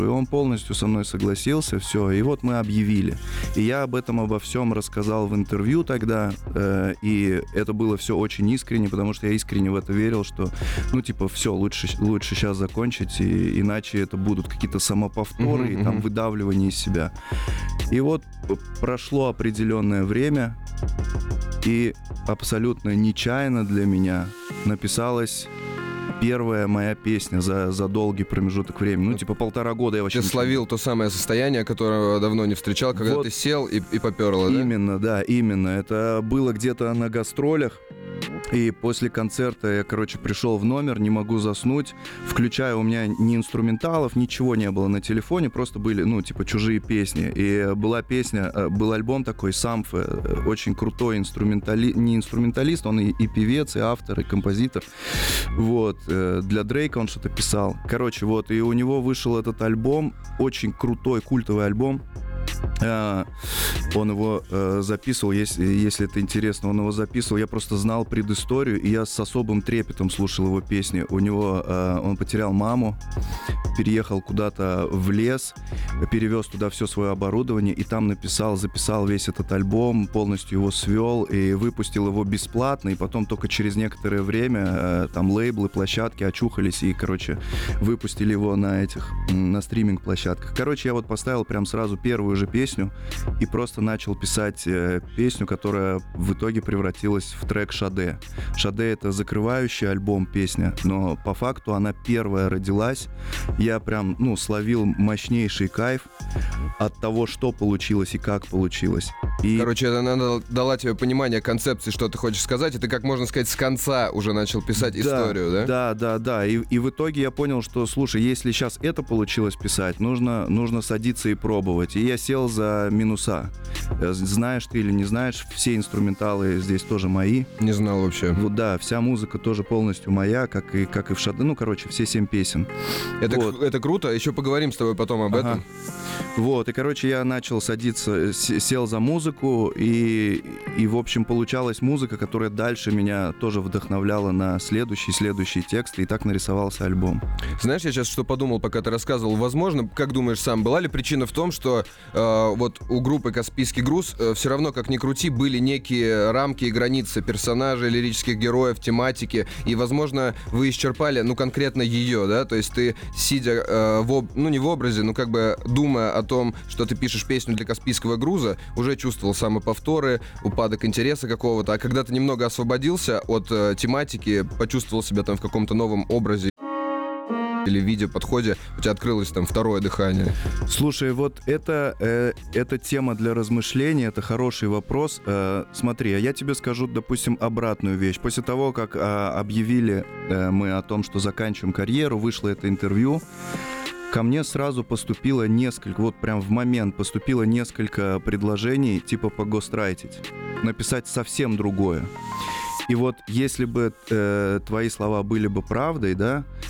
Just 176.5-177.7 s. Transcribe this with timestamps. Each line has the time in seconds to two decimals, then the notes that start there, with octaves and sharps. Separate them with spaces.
176.60 C#4 D#4
177.28 A#3